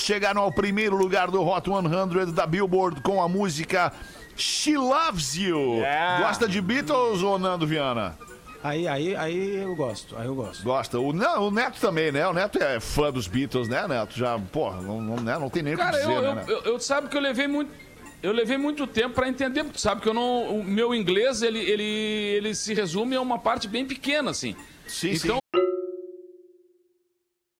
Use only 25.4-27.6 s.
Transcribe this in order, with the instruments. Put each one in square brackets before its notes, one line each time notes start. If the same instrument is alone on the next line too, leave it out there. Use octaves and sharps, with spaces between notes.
[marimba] F4 F#4 C#5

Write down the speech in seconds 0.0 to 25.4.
chegaram ao primeiro lugar do Hot 100 da Billboard com a música She Loves You. Yeah. Gosta de Beatles ou Nando Viana? Aí, aí, aí eu gosto, aí eu gosto. Gosta. O, não, o Neto também, né? O Neto é fã dos Beatles, né, Neto? Já, porra, não, não, né? não tem nem o que Cara, dizer, eu, né, eu, eu, eu sabe que eu levei muito. Eu levei muito tempo pra entender, porque sabe que eu não. O meu inglês, ele, ele, ele se resume a uma parte bem pequena, assim. Sim, então